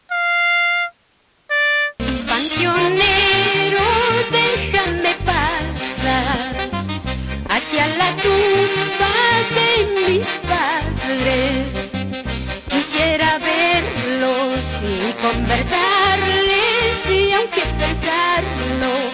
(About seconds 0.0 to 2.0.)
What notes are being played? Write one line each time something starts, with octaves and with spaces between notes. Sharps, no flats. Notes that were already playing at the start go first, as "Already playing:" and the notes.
F5
D5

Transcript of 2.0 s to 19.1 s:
panteonero, déjame pasar conversarles y aunque pensarlo,